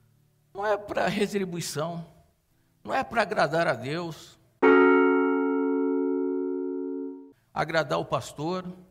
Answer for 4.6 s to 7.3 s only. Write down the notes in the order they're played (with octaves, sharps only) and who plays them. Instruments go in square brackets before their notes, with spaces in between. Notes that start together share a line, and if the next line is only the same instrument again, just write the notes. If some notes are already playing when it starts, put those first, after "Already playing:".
[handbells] C#4 F#4 A4 A#5 F6 C#7